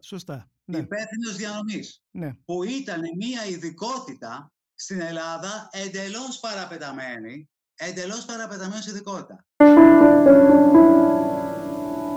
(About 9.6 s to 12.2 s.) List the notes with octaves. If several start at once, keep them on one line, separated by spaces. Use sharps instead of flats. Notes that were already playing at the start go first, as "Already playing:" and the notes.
Already playing: D4
E4
D4
C#4
D4
E4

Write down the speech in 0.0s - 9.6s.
Σωστά. Ναι. Υπεύθυνος διανομής. Ναι. Που ήταν μια ειδικότητα στην Ελλάδα εντελώς παραπεταμένη, εντελώς παραπεταμένη ειδικότητα.